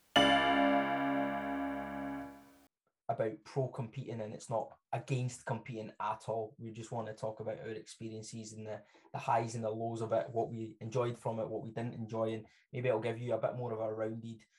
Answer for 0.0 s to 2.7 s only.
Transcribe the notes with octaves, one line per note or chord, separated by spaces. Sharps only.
C#2 D5 F5 A6 F#7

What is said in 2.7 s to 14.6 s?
about pro competing and it's not against competing at all. We just want to talk about our experiences and the, the highs and the lows of it, what we enjoyed from it, what we didn't enjoy, and maybe it'll give you a bit more of a rounded